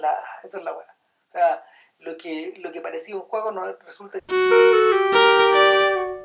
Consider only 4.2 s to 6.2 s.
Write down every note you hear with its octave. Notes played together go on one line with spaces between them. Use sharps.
F#4
A#4
A4
G4
A#4
D5
F#4